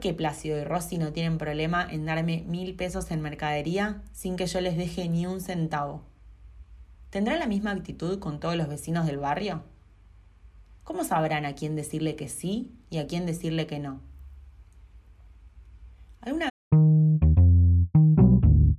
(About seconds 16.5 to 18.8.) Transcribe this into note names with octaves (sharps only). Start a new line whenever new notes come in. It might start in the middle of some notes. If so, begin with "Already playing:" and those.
D#3
D#2
F2
D#3
B1 B2 F#3 G3
G#1 D2